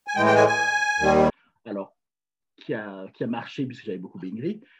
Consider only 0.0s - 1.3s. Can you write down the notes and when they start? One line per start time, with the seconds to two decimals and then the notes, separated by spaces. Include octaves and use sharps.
0.07 G#5
0.15 A2 E3 G#3 G5
0.26 G5
0.36 G#5
0.47 G#5
0.99 D#2 D#3 G3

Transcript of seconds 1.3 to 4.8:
alors, qui a, qui a marché puisque j'avais beaucoup maigri,